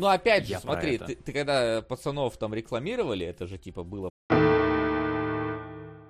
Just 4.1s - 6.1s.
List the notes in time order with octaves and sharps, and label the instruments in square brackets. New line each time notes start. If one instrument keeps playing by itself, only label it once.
[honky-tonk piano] D#2 A2